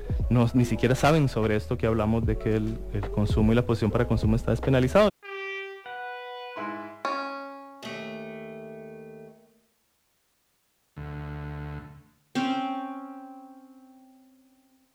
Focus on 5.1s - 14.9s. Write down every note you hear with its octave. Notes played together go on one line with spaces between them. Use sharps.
G4
B4 F#5
G#2 E4 C6
C#4
D#2 A3
D2
C4 C#4